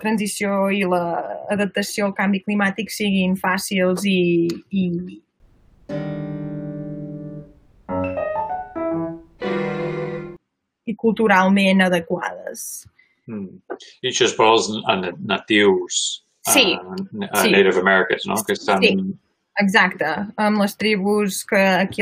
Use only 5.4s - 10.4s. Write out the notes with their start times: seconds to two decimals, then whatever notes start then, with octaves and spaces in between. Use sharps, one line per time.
5.89 D3 D#3 G3 D4
7.89 F#2
8.04 E7
8.17 D#5
8.35 A5
8.49 F#5
8.76 E4
8.91 E3
9.42 D#3 F3 G3 F4 F#4 B4 D5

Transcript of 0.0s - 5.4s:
transició i l'adaptació al canvi climàtic siguin fàcils i, i,